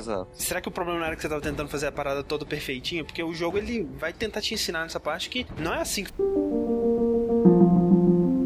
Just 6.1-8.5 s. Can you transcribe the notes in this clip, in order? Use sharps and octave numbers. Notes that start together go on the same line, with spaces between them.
G4
D4
A#3
A#3
A#3
A#3
A#3
A#3
F3
F3
F3
F3
F3
C4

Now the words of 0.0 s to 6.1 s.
Exato. Será que o problema não era que você tava tentando fazer a parada toda perfeitinha? Porque o jogo ele vai tentar te ensinar nessa parte que não é assim que